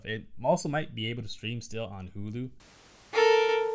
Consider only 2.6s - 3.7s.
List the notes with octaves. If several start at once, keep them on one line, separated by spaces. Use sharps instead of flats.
A4 A#4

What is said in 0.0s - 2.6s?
It also might be able to stream still on Hulu.